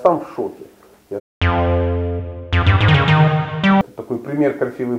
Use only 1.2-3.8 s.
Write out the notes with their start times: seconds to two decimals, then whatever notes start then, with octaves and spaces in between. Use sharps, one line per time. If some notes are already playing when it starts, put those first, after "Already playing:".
1.41 F2
2.53 F2
2.66 G2
2.81 G#2
2.88 D#3
2.94 C#3
3.08 D#3
3.64 G3